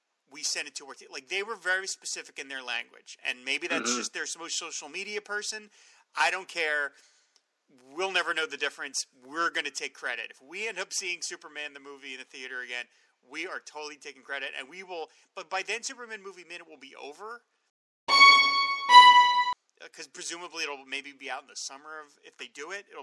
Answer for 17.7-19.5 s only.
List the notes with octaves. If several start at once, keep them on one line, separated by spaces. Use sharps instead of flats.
C#6
B5